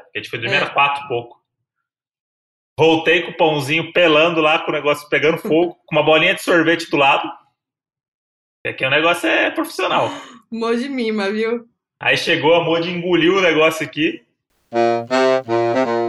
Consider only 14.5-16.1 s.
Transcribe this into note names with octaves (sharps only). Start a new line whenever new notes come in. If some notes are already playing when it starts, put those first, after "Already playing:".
A#2
C3
A#2
C3
A#2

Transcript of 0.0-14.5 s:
Porque a gente foi dormir, é. era 4 e pouco. Voltei com o pãozinho pelando lá, com o negócio pegando fogo, com uma bolinha de sorvete do lado. Aqui o negócio é profissional. Moji mima, viu? Aí chegou a Moji engoliu o negócio aqui,